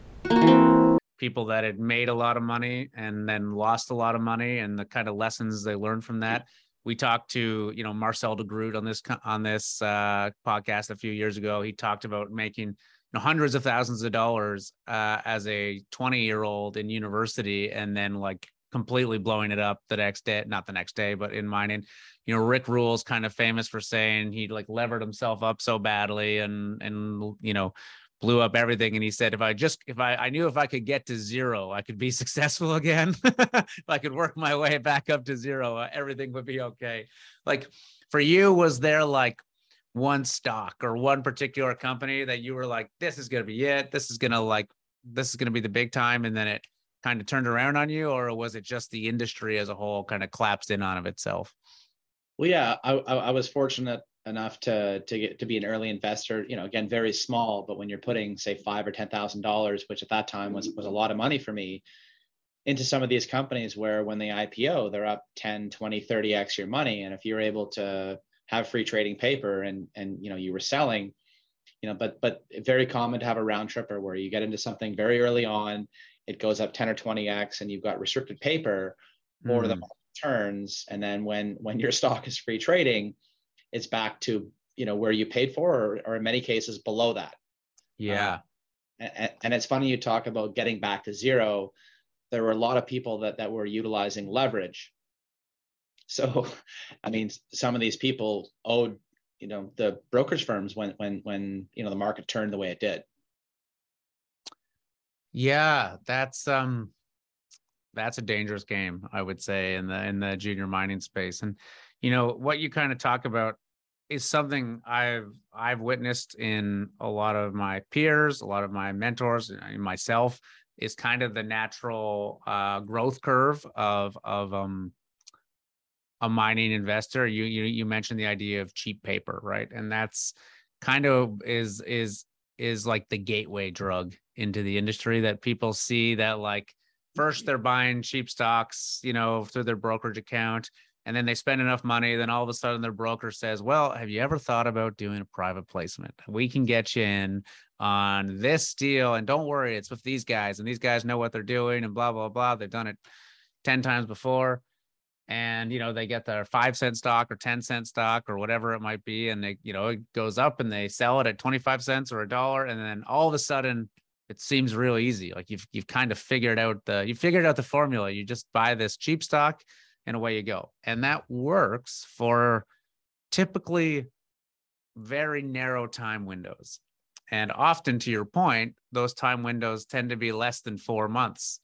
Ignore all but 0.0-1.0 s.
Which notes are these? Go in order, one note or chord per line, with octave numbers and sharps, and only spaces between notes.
F#4
A#3
F#4
E3
C4